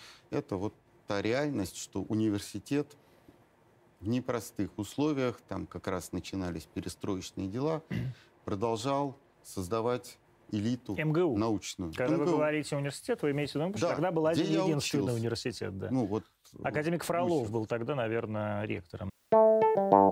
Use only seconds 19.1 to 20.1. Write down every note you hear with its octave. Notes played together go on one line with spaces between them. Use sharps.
A3
A4
G3
G2